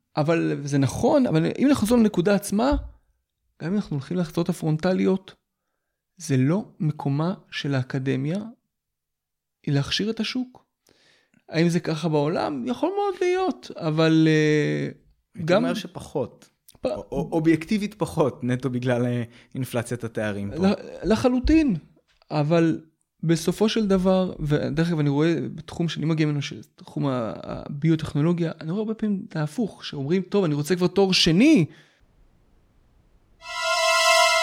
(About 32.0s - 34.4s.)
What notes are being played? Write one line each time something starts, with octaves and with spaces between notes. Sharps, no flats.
E5 F5 B5 C6 E6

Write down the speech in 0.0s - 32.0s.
אבל זה נכון, אבל אם נחזור לנקודה עצמה, גם אם אנחנו הולכים להחצות הפרונטליות, זה לא מקומה של האקדמיה להכשיר את השוק. האם זה ככה בעולם? יכול מאוד להיות, אבל uh, גם... הייתי אומר שפחות. אובייקטיבית פחות, נטו בגלל אה, אינפלציית התארים פה. לחלוטין, אבל בסופו של דבר, ודרך אגב אני רואה בתחום שאני מגיע ממנו, תחום הביוטכנולוגיה, אני רואה הרבה פעמים את ההפוך, שאומרים, טוב, אני רוצה כבר תואר שני,